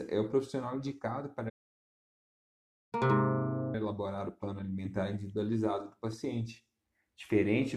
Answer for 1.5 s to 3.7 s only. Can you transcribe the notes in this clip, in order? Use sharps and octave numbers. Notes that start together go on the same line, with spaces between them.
A#3
C3
G#2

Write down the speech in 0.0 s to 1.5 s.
é o profissional indicado para